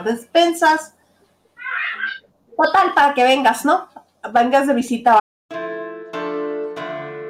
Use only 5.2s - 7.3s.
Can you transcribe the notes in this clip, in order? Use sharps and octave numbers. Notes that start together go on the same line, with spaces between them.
F3 A3 E4
F3 A3 D4 A4
E2 D3 F3 A3